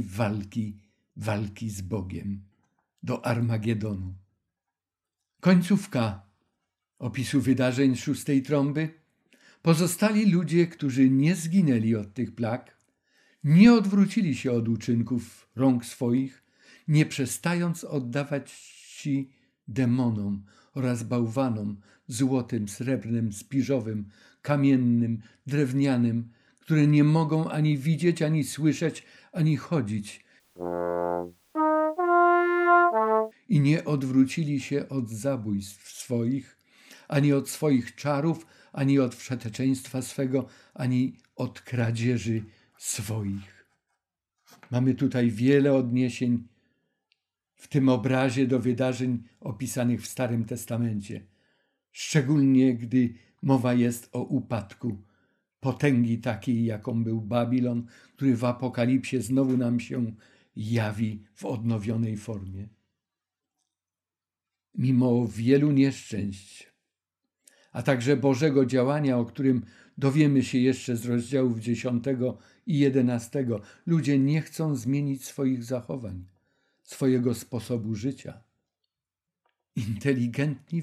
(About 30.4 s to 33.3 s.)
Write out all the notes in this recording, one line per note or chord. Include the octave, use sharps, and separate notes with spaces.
F2
D#4
F4
A3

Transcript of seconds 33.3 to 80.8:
i nie odwrócili się od zabójstw swoich, ani od swoich czarów, ani od wszeteczeństwa swego, ani od kradzieży swoich. Mamy tutaj wiele odniesień w tym obrazie do wydarzeń opisanych w Starym Testamencie, szczególnie gdy mowa jest o upadku potęgi takiej, jaką był Babilon, który w Apokalipsie znowu nam się jawi w odnowionej formie. Mimo wielu nieszczęść, a także Bożego działania, o którym dowiemy się jeszcze z rozdziałów 10 i 11, ludzie nie chcą zmienić swoich zachowań, swojego sposobu życia. Inteligentni,